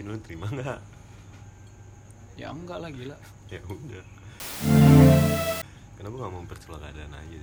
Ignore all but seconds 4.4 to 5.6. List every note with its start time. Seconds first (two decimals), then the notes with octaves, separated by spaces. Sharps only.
4.59 F2 D3 A3 C4 F5
4.89 E5
5.21 E5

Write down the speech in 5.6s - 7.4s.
Karena gue gak mau mempercelah keadaan aja